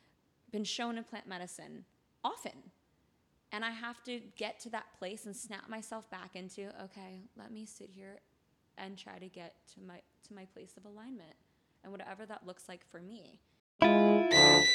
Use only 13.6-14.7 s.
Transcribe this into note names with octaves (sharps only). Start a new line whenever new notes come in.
G#3 E4 F4
D2 D3 F3 B6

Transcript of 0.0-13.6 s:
been shown in plant medicine often. And I have to get to that place and snap myself back into, okay, let me sit here and try to get to my to my place of alignment and whatever that looks like for me.